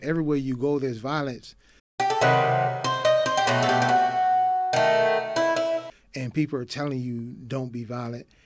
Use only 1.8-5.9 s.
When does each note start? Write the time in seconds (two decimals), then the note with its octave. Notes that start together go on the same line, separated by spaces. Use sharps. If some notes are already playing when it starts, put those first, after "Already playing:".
2.00 G4
2.10 A4
2.21 C3 D#3 F#3 B4
2.84 C5
3.05 D#5
3.26 C5
3.37 G4
3.47 B2 F#3 A3 A4
3.63 A4
3.69 G4
3.82 G4
3.89 F#4
4.73 D#3 A3
5.36 E4
5.56 E4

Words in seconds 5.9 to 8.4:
and people are telling you don't be violent.